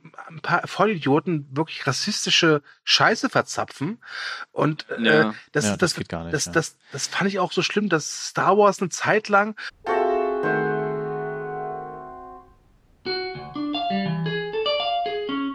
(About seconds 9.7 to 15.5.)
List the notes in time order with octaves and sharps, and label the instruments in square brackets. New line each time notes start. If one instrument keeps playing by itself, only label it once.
[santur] C4 F#4 E5 [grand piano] F4 A4 [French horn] G#4
[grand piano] D#3 A3 [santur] C5 F#5
[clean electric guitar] F#4
D2
D4
F5
G3
E3
G#4
A4
D5
F5
G#4
C#4